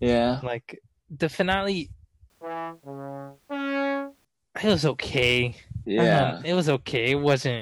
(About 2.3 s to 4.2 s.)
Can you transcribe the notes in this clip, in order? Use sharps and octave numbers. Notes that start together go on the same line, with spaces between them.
E3
C#3
C#4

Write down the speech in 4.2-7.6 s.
it was okay. Yeah. Um, it was okay. It wasn't.